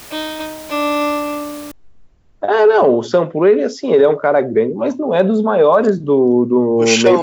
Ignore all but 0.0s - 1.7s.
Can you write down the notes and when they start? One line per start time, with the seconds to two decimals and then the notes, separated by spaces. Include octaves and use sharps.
0.11 D#4
0.69 D4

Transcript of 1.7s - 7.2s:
É, não, o Sampru, ele assim, ele é um cara grande, mas não é dos maiores do, do meio shampoo?